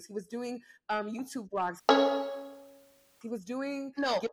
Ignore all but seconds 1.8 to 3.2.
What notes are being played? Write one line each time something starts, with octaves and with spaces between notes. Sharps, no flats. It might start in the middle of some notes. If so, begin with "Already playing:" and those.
C#4 C#5